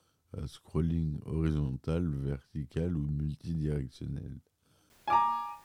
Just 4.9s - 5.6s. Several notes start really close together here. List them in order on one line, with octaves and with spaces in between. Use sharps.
G#5 D6 A#5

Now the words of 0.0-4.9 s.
à scrolling horizontal, vertical ou multidirectionnel.